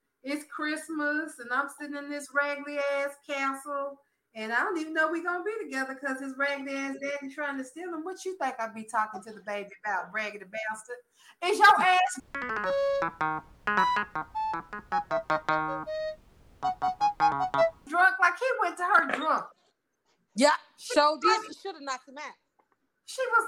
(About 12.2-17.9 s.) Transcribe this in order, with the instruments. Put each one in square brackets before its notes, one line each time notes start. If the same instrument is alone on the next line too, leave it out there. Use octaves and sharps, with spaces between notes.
[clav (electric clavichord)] C#4
B3
A3
G#3
[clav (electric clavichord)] F#3 [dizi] C#5
[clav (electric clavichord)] E3
D#3
G#3
[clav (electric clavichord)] F#3 [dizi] B5
[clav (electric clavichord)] G#3
D#3
[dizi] A5
[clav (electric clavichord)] E3
G#3
[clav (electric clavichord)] F#3 [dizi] G#5
[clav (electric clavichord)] D#3 [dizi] E5
[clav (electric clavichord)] D#3 [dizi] D#5
[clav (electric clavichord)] D#3 [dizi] D#5
[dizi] C#5
D#5
[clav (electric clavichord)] C#3 [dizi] F#5
[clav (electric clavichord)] C#3 [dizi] F#5
[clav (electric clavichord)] D#3 [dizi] G#5
[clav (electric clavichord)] D#3 [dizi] G#5
[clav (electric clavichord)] C#3
[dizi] F#5
[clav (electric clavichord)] C#3
[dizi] E5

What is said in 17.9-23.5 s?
drunk? Like he went to her drunk. Yeah, so did she should have knocked him out. She was